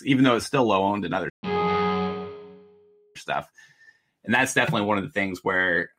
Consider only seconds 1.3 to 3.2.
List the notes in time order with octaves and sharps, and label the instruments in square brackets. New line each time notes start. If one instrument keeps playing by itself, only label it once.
[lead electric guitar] F#2 [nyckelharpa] G#4
[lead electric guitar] F2
F#2